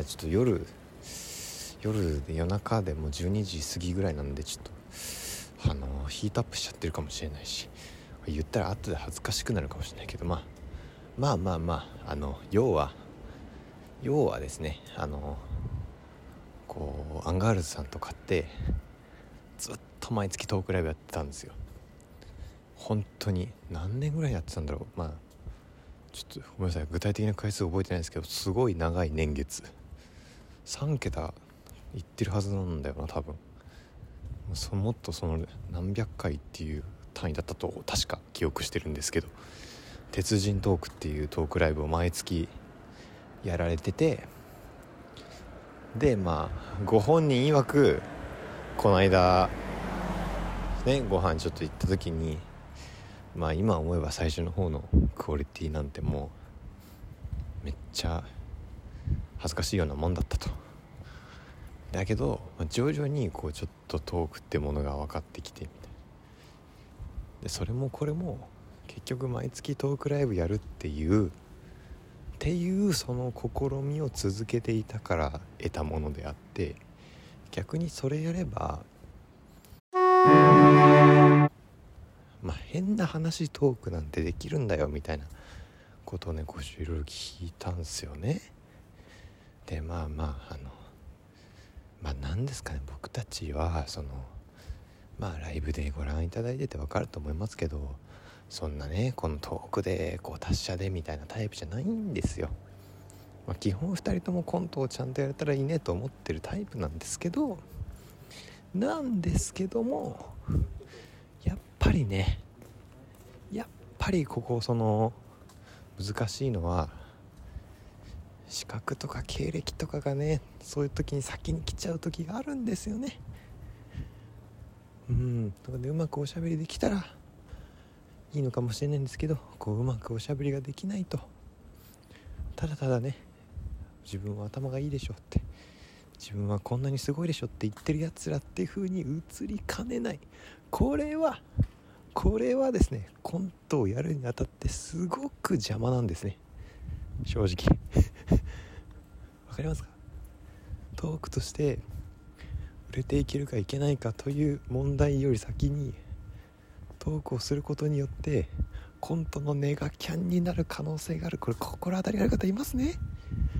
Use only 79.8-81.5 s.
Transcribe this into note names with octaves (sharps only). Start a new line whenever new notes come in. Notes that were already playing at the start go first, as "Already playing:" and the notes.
F#4
D3 E3
D3 D4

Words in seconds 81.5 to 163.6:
まあ変な話トークなんてできるんだよみたいなことをねごいろいろ聞いたんすよね。でまあまああのまあ何ですかね僕たちはそのまあライブでご覧いただいてて分かると思いますけどそんなねこのトークでこう達者でみたいなタイプじゃないんですよ、まあ、基本2人ともコントをちゃんとやれたらいいねと思ってるタイプなんですけど なんですけどもぱりねやっぱりここその難しいのは資格とか経歴とかがねそういう時に先に来ちゃう時があるんですよね。うん。とかでうまくおしゃべりできたらいいのかもしれないんですけどこううまくおしゃべりができないと。ただただね自分は頭がいいでしょって自分はこんなにすごいでしょって言ってるやつらっていう風に映りかねない。これはこれはですねコントをやるにあたってすごく邪魔なんですね。正直。わかりますか？トークとして売れていけるかいけないかという問題より先にトークをすることによってコントのネガキャンになる可能性がある。これ心当たりある方いますね？